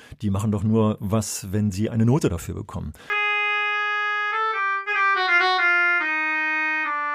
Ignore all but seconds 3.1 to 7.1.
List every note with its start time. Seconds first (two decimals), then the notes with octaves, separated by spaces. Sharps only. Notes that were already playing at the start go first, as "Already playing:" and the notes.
Already playing: G#4
4.32 A4
4.54 G4
4.87 G#4
4.95 G4
5.16 F#4
5.28 F4
5.40 F#4
5.58 F4
6.00 D#4
6.85 D4